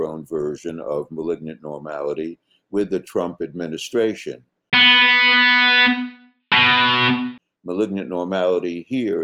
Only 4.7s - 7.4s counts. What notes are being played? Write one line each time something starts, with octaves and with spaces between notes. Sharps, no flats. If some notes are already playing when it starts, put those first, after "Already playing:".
B3
B2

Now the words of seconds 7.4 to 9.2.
Malignant normality here